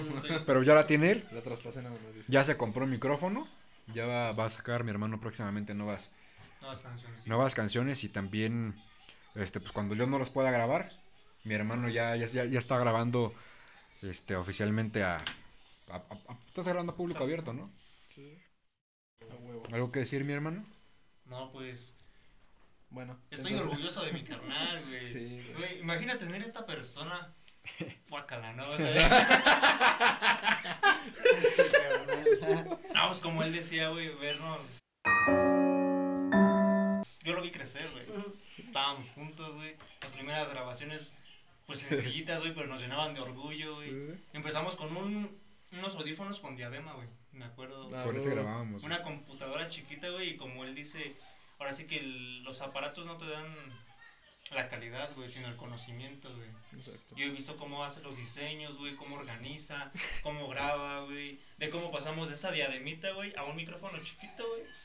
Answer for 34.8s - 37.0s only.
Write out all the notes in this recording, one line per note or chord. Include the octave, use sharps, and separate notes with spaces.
D6 A#6 D#7
F#2 C#4 D5
G3 E5 B5 A6